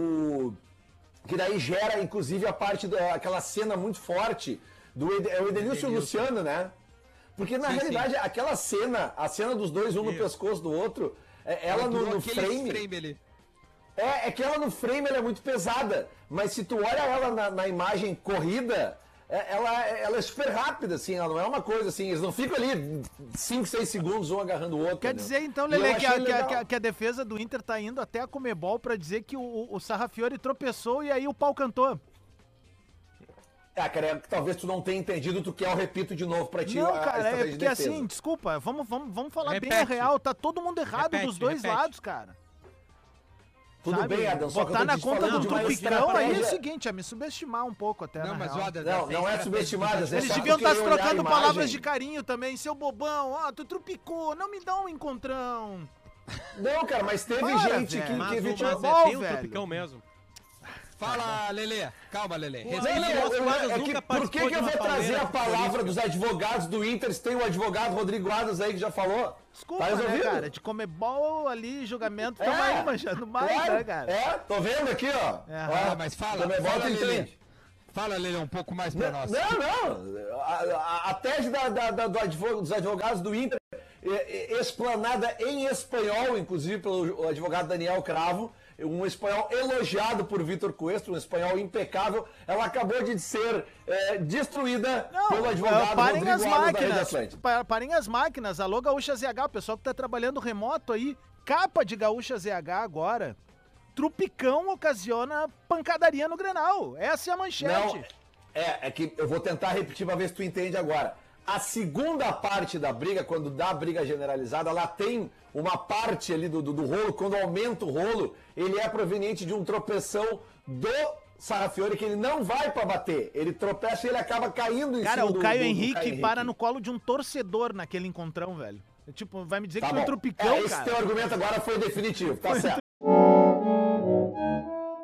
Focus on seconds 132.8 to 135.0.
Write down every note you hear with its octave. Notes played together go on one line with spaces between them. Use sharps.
F#3 G3 B3 C#4 A4
G3 A3 G#4
G#2 B2 F#3
D2 D#4 G#5
E4